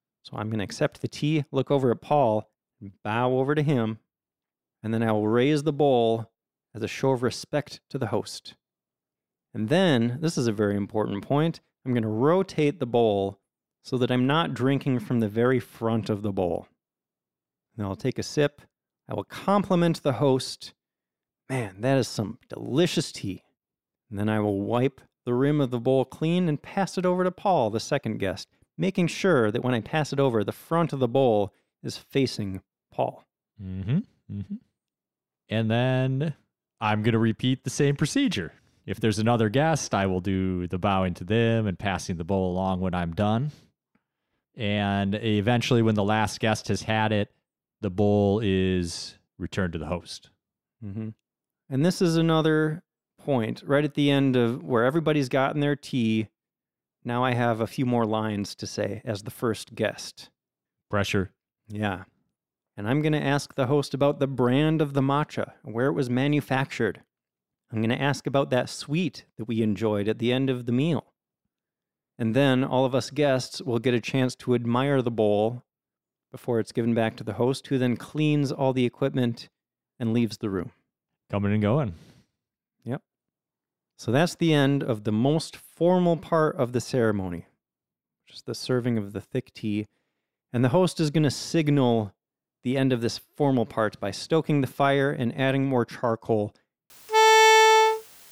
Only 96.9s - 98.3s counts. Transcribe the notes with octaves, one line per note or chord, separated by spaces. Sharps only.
A4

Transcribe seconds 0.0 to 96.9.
So I'm going to accept the tea, look over at Paul, and bow over to him, and then I will raise the bowl as a show of respect to the host. And then, this is a very important point, I'm going to rotate the bowl so that I'm not drinking from the very front of the bowl. And I'll take a sip. I will compliment the host. Man, that is some delicious tea. And then I will wipe the rim of the bowl clean and pass it over to Paul, the second guest, making sure that when I pass it over, the front of the bowl is facing Paul. Mm-hmm. Mm-hmm. And then I'm going to repeat the same procedure. If there's another guest, I will do the bowing to them and passing the bowl along when I'm done. And eventually, when the last guest has had it, the bowl is returned to the host. Mm-hmm. And this is another point right at the end of where everybody's gotten their tea. Now I have a few more lines to say as the first guest. Pressure. Yeah. And I'm going to ask the host about the brand of the matcha, where it was manufactured. I'm going to ask about that sweet that we enjoyed at the end of the meal. And then all of us guests will get a chance to admire the bowl before it's given back to the host, who then cleans all the equipment and leaves the room. Coming and going. Yep. So that's the end of the most formal part of the ceremony, which is the serving of the thick tea. And the host is going to signal the end of this formal part by stoking the fire and adding more charcoal